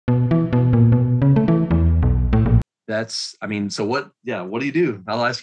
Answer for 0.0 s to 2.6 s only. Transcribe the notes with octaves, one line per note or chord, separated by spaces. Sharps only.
B2
E3
B2
A#2
B2
C#3
A3
E3
E2
B1
A2
A#1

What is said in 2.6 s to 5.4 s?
that's, I mean, so what? Yeah, what do you do? I'll ask